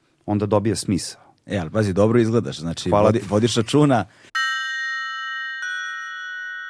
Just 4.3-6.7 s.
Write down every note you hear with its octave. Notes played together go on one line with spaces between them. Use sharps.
E6 G6 A#6 F#7
F#6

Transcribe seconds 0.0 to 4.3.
onda dobije smisao. E, ali pazi, dobro izgledaš, znači Hvala vodi, vodiš računa.